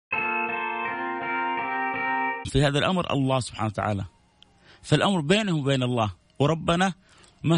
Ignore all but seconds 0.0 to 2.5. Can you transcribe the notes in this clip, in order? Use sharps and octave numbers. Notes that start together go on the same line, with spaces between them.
A#3 F4 A4 C5
A#3 F4 A4 C5
C4 F4 A#4
C4 F4 A#4
C4 G4 A#4
C4 G4 A#4